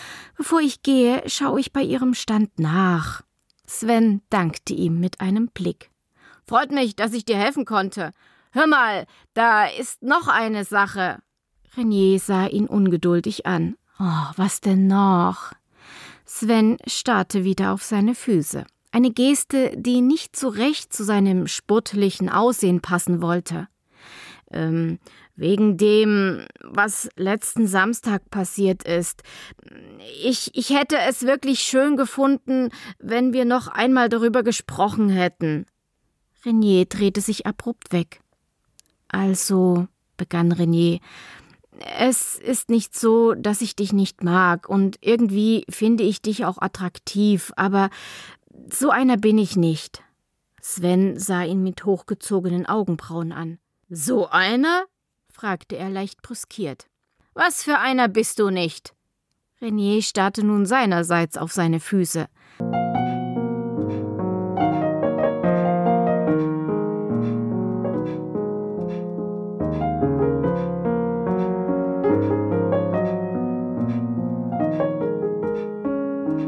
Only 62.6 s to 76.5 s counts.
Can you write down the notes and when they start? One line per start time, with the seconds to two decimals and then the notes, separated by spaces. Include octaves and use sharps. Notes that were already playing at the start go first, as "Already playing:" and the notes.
Already playing: A#2 F3 A#3
62.73 F5
62.95 B2 F#5
63.36 A#3
63.77 G#2
64.19 F#3
64.57 F#5
64.60 D#3 F5
64.72 F5
64.81 D#5
65.03 A#3 C#5
65.18 D#5
65.23 C#5
65.43 F3 D#5
65.65 F5
65.85 A#3 F5
66.07 D#5
66.27 D#3 A#4
66.68 G#3
67.10 A#2
67.51 F#3
67.84 C#5
67.93 D#3 B4
68.35 G#3
68.77 F3
69.18 G#3
69.60 D#2 D#5
69.81 F5
70.01 C#3 G#4
70.19 G#4
70.22 A#4
70.43 F3 B4
70.85 A#3
71.27 F#3
71.68 C#4
72.04 G#4
72.09 G#2 A#4
72.30 G#4
72.51 F3 A#4
72.72 C#5
72.93 F#3 D#5
73.35 B3
73.77 A#2
74.17 F3
74.52 F5
74.59 D#3 D#5
74.80 C#5
75.01 G#3 A#4
75.22 G#4
75.43 G#3 A#4
75.85 C#4
76.26 D#3